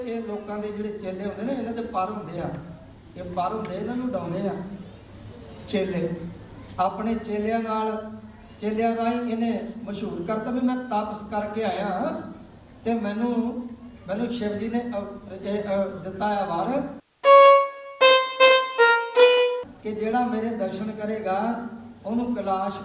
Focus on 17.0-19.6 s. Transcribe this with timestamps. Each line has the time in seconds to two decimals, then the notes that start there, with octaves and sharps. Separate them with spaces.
17.25 C#5
18.01 C5
18.40 C5
18.78 A#4
19.16 B4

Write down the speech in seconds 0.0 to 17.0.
ਇਹ ਲੋਕਾਂ ਦੇ ਜਿਹੜੇ ਚੇਲੇ ਹੁੰਦੇ ਨੇ, ਇਹਨਾਂ ਦੇ ਪਰ ਹੁੰਦੇ ਆ। ਇਹ ਪਰ ਹੁੰਦੇ, ਇਹਨਾਂ ਨੂੰ ਡਾਉਂਦੇ ਆ। ਚੇਲੇ। ਆਪਣੇ ਚੇਲਿਆਂ ਨਾਲ, ਚੇਲਿਆਂ ਰਾਹੀਂ ਇਹਨੇ ਮਸ਼ਹੂਰ ਕਰਤਾ ਵੀ ਮੈਂ ਤਪਸ ਕਰਕੇ ਆਇਆ ਤੇ ਮੈਨੂੰ ਮੈਨੂੰ ਸ਼ਿਵ ਜੀ ਨੇ ਦਿੱਤਾ ਹੈ ਵਰ